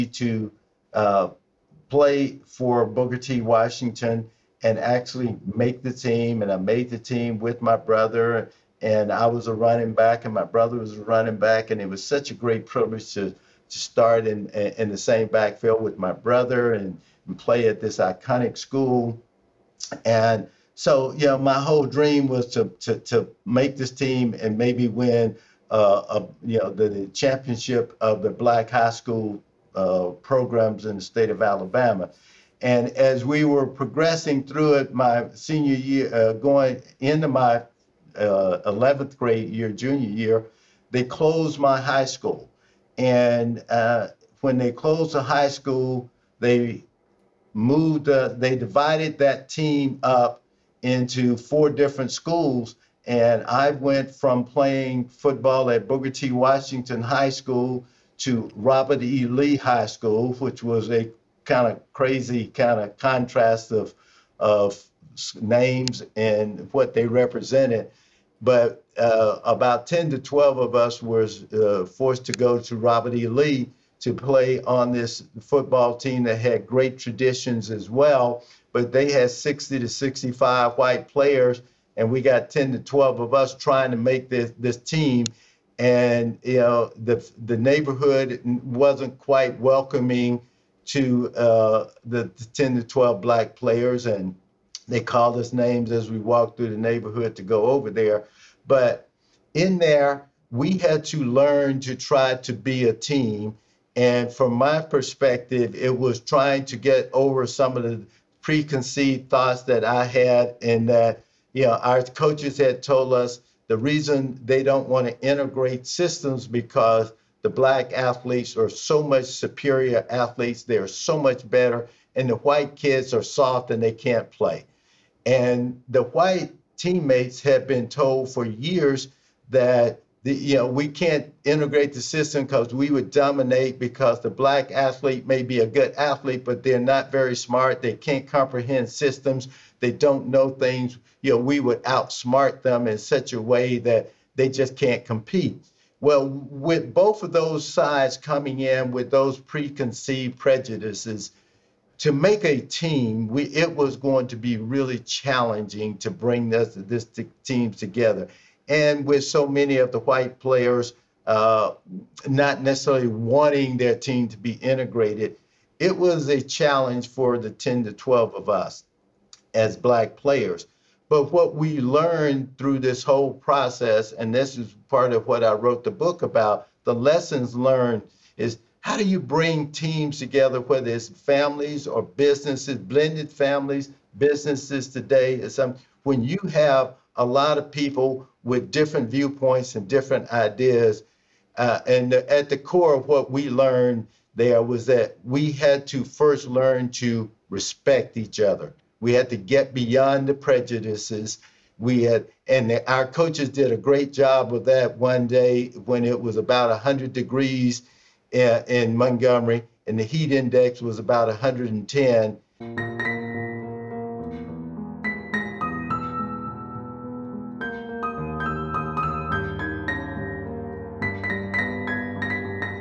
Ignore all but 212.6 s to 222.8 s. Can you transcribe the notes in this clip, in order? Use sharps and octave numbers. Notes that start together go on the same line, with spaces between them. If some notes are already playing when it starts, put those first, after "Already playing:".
Already playing: A#2
A#2 A#6
A#6
A#3 B6
A#2
A#3
A#3
E2
E2
G#3
G#3 B6
G#3 A#6
E2 D#6
B2 E6
G#3
B2
B2
B3
G#3
A#3 G6
A#3
D#6
D#2
G6
D#2 E6
D#2 D#6
D#6
D#2 E6
G2 G6
D#3 G#6
C#4 A#6
G2
A#3
A#3
G2 B6
B6
G3 A#6
B6
B3 A#6
B3 G#6
G2
A#6
B6
G2
A#6